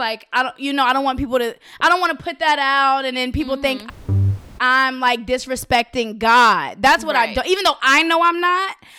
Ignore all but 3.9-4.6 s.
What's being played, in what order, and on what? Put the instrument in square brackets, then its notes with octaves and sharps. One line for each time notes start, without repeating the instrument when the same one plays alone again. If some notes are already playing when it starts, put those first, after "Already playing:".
[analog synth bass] G2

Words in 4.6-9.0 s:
I'm like disrespecting God. That's what I Right. do. Even though I know I'm not,